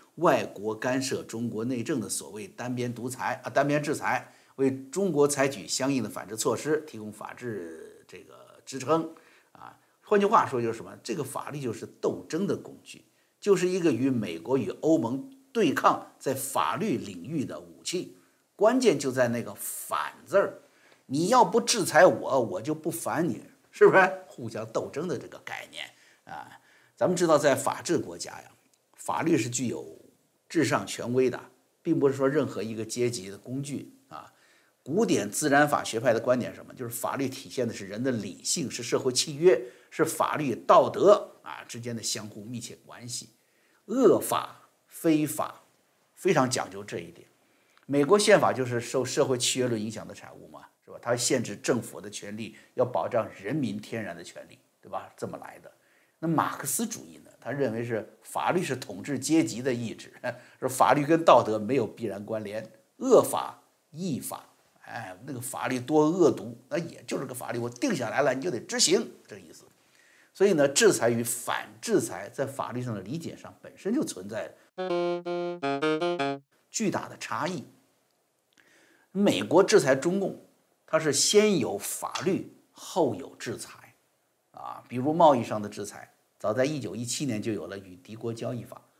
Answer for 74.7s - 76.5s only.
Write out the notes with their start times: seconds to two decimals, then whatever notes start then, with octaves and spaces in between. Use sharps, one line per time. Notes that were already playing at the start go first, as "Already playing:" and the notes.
74.78 F#3
74.89 F3
75.26 F3
75.63 C#3
75.82 D#3
76.00 F3
76.19 C#3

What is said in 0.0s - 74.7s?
外国干涉中国内政的所谓单边独裁啊、单边制裁，为中国采取相应的反制措施提供法治这个支撑。换句话说就是什么？这个法律就是斗争的工具。就是一个与美国与欧盟对抗在法律领域的武器，关键就在那个“反”字儿。你要不制裁我，我就不反你，是不是？互相斗争的这个概念啊。咱们知道，在法治国家呀，法律是具有至上权威的，并不是说任何一个阶级的工具。古典自然法学派的观点什么？就是法律体现的是人的理性，是社会契约，是法律道德。啊之间的相互密切关系，恶法非法非常讲究这一点。美国宪法就是受社会契约论影响的产物嘛，是吧？它限制政府的权利，要保障人民天然的权利，对吧？这么来的。那马克思主义呢？他认为是法律是统治阶级的意志，说法律跟道德没有必然关联。恶法异法，哎，那个法律多恶毒，那也就是个法律，我定下来了，你就得执行，这个意思。所以呢，制裁与反制裁在法律上的理解上本身就存在